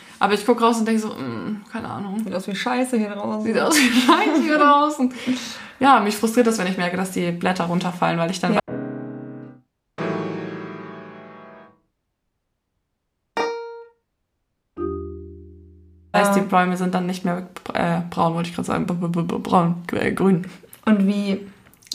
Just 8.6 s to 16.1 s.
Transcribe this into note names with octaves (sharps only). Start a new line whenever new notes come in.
C3 D#3 G#3 B3 C#4
A2 D#3 E3 F#3 G3 A3
A#4
E2 F#3 D4 F4 G4 D#6